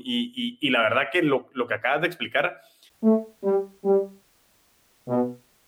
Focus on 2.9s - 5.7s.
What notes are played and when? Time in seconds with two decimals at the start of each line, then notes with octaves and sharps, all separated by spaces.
3.03 A3
3.44 G3
3.85 G3
5.08 B2